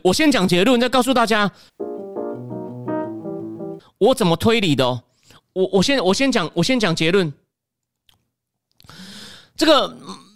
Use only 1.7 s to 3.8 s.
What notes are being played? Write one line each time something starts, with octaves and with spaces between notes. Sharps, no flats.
A#3 D4 F4 G#4
G3
A#3 D4 F4 G#4
B2
F#3 A#3 D#4
B2
F#3 A#3 D#4
A2
E3 G3
A2
E3 G3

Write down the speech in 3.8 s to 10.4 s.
我怎么推理的哦。我我先我先讲我先讲结论。这个